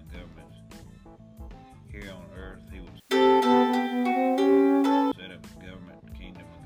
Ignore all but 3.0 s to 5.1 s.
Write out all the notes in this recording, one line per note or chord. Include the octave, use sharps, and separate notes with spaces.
C4 G4 A4
B3 G4 A4
B3
G4
B3
F#4
C4
C#4 G4
A4 B4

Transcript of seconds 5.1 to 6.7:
set up the government, the kingdom of